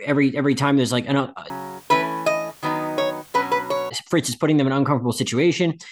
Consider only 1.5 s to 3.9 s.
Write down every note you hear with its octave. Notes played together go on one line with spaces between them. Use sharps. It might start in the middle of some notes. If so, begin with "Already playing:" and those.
Already playing: C#3 F#3 C#4
E3 A3 C#4 B4
D#5
D#3 F#3 B3 D#4
C#5
B2 F#3 C#4 B4
B4
C#5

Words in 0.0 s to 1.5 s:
Every every time there's like an, uh,